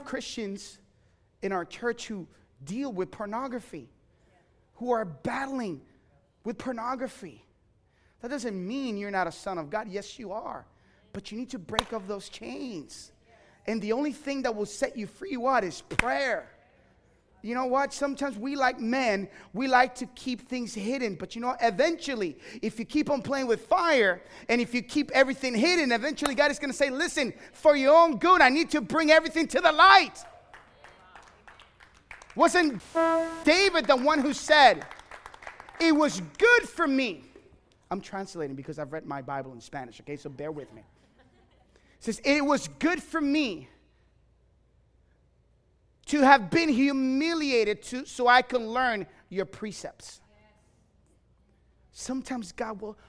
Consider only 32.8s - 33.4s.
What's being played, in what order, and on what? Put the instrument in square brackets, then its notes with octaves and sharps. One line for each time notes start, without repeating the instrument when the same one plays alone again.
[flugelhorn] E4